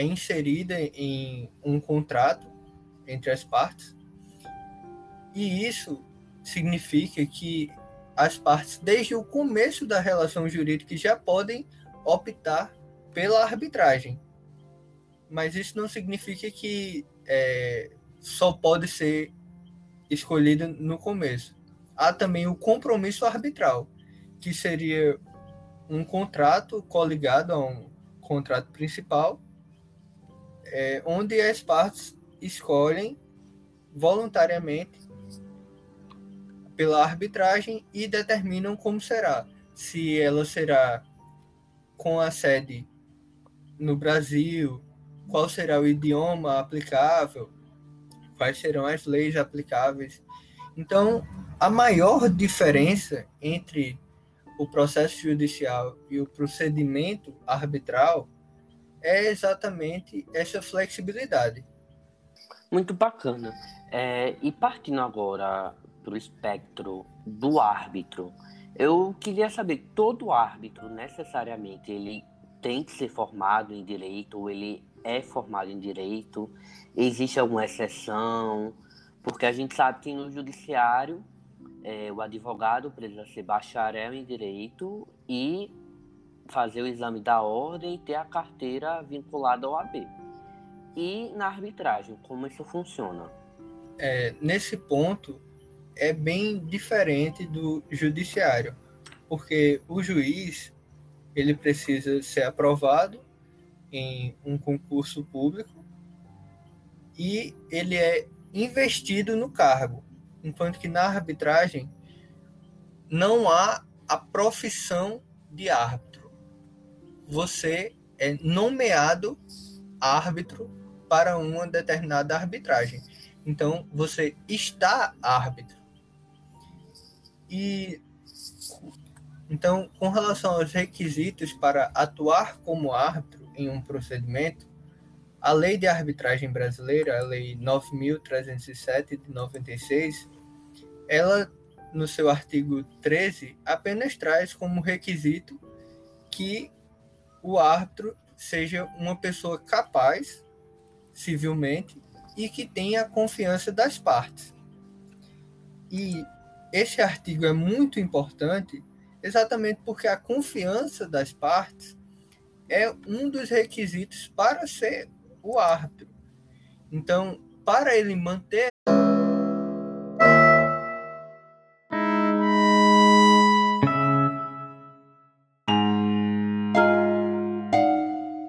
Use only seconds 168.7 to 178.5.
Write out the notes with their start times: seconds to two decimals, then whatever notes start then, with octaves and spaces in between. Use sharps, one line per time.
168.87 C#2 E3
170.21 D#2 A#2 E5
171.93 G#3 D#4 E4
172.41 B5
173.83 C#3 E5
175.68 G#2 G#5 F7
176.75 F4 G#4 D#5 F5 A#5 F6
177.73 D#4 D5 F5 F#5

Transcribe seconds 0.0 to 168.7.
inserida em um contrato entre as partes, e isso significa que as partes, desde o começo da relação jurídica, já podem optar pela arbitragem. Mas isso não significa que é, só pode ser escolhido no começo. Há também o compromisso arbitral, que seria um contrato coligado a um contrato principal, é, onde as partes escolhem voluntariamente pela arbitragem e determinam como será. Se ela será com a sede no Brasil, qual será o idioma aplicável, quais serão as leis aplicáveis. Então, a maior diferença entre o processo judicial e o procedimento arbitral é exatamente essa flexibilidade. Muito bacana. É, e partindo agora para o espectro do árbitro, eu queria saber, todo árbitro necessariamente ele tem que ser formado em direito ou ele é formado em direito? Existe alguma exceção? Porque a gente sabe que no judiciário é, o advogado precisa ser bacharel em direito e fazer o exame da ordem e ter a carteira vinculada ao AB. E na arbitragem, como isso funciona? É, nesse ponto, é bem diferente do judiciário, porque o juiz ele precisa ser aprovado em um concurso público e ele é investido no cargo, enquanto que na arbitragem não há a profissão de árbitro. Você é nomeado árbitro para uma determinada arbitragem. Então, você está árbitro. E então, com relação aos requisitos para atuar como árbitro em um procedimento, a Lei de Arbitragem Brasileira, a Lei 9307 de 96, ela no seu artigo 13 apenas traz como requisito que o árbitro seja uma pessoa capaz civilmente e que tenha a confiança das partes. E esse artigo é muito importante exatamente porque a confiança das partes é um dos requisitos para ser o árbitro. Então, para ele manter